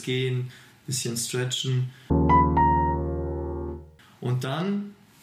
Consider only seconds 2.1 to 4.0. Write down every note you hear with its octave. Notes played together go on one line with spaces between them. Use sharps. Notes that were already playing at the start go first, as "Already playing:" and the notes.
Already playing: D#2 C#3 F3
B5
A#5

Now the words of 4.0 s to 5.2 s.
und dann,